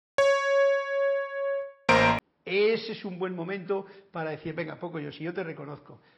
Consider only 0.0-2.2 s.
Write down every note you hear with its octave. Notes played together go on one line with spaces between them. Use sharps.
C#5
A1 A#3 C5 A#5 D7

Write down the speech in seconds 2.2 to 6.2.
ese es un buen momento para decir, venga, poco yo, si yo te reconozco,